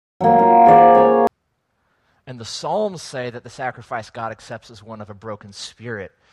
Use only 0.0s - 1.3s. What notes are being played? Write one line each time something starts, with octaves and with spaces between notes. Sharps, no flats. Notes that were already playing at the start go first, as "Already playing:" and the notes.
F#3 A#3
F4
G#4 C5 D5
C#5 A#5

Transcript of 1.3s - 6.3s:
And the Psalms say that the sacrifice God accepts is one of a broken spirit